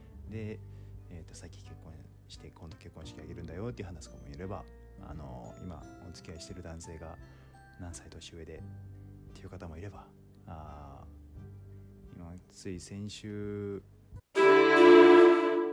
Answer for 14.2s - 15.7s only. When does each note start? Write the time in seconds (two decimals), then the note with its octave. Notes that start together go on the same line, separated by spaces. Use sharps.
14.36 D3 E4 G4
14.77 F4